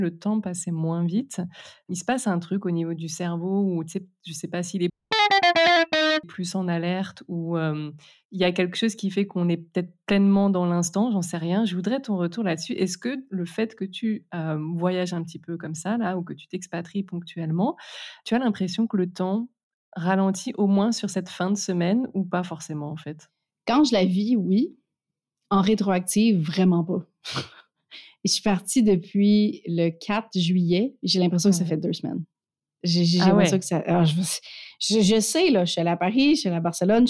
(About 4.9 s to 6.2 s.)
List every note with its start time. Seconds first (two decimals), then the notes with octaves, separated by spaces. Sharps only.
5.12 A4
5.19 G#4
5.31 G4
5.43 F4
5.56 E4
5.66 F4
5.76 E4
5.93 D#4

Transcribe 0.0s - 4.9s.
le temps passait moins vite. Il se passe un truc au niveau du cerveau où, je sais pas s'il est